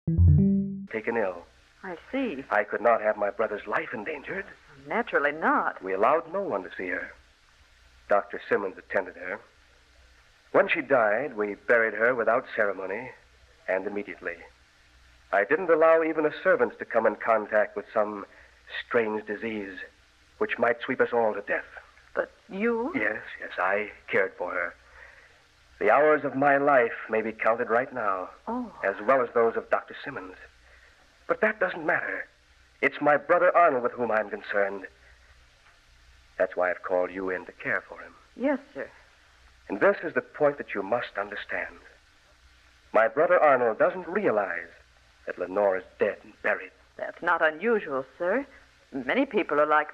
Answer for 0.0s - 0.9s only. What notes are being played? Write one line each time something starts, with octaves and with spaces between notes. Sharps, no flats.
E3
F2
D3
G3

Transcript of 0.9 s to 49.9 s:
taken ill. I see. I could not have my brother's life endangered. Naturally not. We allowed no one to see her. Dr. Simmons attended her. When she died, we buried her without ceremony and immediately. I didn't allow even a servant to come in contact with some strange disease which might sweep us all to death. But you? Yes, yes, I cared for her. The hours of my life may be counted right now, Oh, as well as those of Dr. Simmons. But that doesn't matter. It's my brother Arnold with whom I'm concerned. That's why I've called you in to care for him. yes, sir. And this is the point that you must understand. My brother Arnold doesn't realize that Lenore is dead and buried. That's not unusual, sir. Many people are like